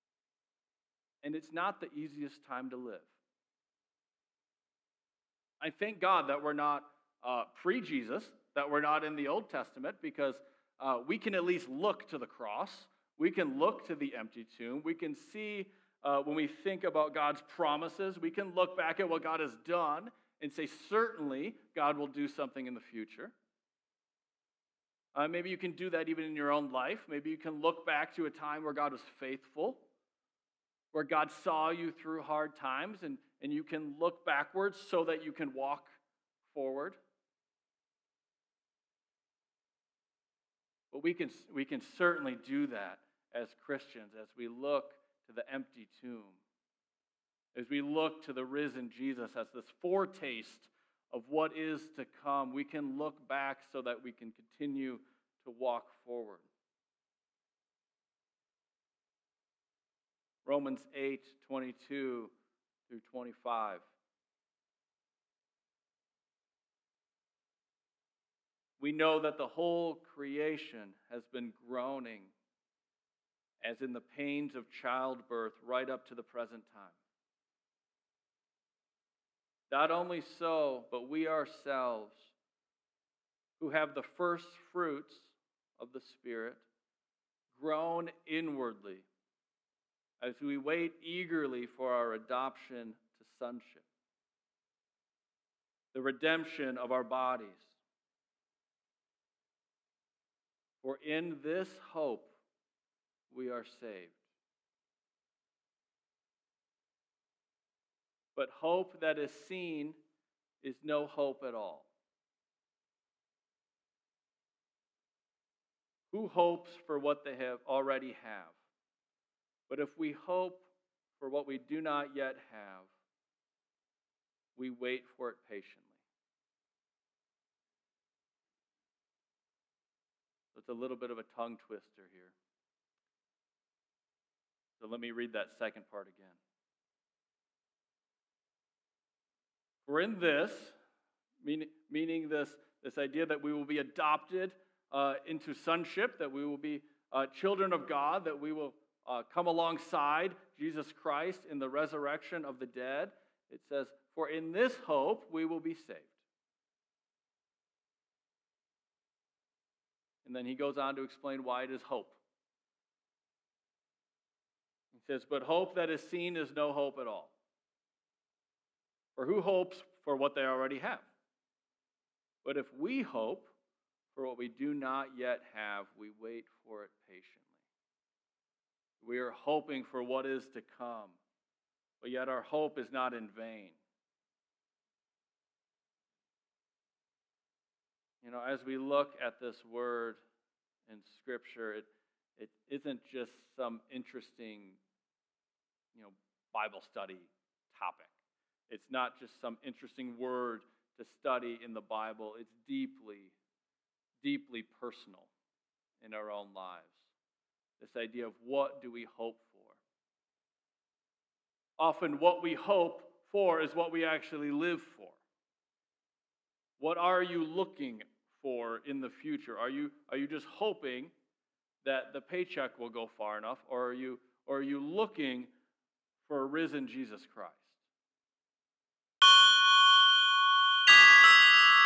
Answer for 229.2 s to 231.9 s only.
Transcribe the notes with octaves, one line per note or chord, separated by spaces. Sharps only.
C#6 F#6 G7
D6 D#6 F#6 G#6 B6 F7
E6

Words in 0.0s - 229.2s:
And it's not the easiest time to live. I thank God that we're not uh, pre Jesus, that we're not in the Old Testament, because uh, we can at least look to the cross. We can look to the empty tomb. We can see uh, when we think about God's promises, we can look back at what God has done and say, certainly, God will do something in the future. Uh, maybe you can do that even in your own life. Maybe you can look back to a time where God was faithful, where God saw you through hard times, and, and you can look backwards so that you can walk forward. But we can, we can certainly do that as Christians as we look to the empty tomb, as we look to the risen Jesus as this foretaste of what is to come. We can look back so that we can continue to walk forward. Romans 8 22 through 25. We know that the whole creation has been groaning as in the pains of childbirth right up to the present time. Not only so, but we ourselves, who have the first fruits of the Spirit, groan inwardly as we wait eagerly for our adoption to sonship, the redemption of our bodies. For in this hope we are saved. But hope that is seen is no hope at all. Who hopes for what they have already have? But if we hope for what we do not yet have, we wait for it patiently. It's a little bit of a tongue twister here. So let me read that second part again. For in this, meaning, meaning this, this idea that we will be adopted uh, into sonship, that we will be uh, children of God, that we will uh, come alongside Jesus Christ in the resurrection of the dead. It says, For in this hope we will be saved. And then he goes on to explain why it is hope. He says, But hope that is seen is no hope at all. For who hopes for what they already have? But if we hope for what we do not yet have, we wait for it patiently. We are hoping for what is to come, but yet our hope is not in vain. You know, as we look at this word in Scripture, it, it isn't just some interesting, you know, Bible study topic. It's not just some interesting word to study in the Bible. It's deeply, deeply personal in our own lives. This idea of what do we hope for? Often, what we hope for is what we actually live for. What are you looking for in the future? Are you, are you just hoping that the paycheck will go far enough, or are you, or are you looking for a risen Jesus Christ?